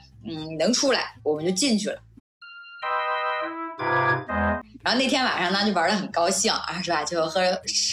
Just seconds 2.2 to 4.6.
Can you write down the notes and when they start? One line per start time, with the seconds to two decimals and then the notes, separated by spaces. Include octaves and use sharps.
2.41 F6
2.82 B4 D#5 G5 C6 E6
3.41 E4
3.79 G#2 C3 F4 B4 D6 G#6
4.28 E2 G#3 C5 D#5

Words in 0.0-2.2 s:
嗯能出来，我们就进去了。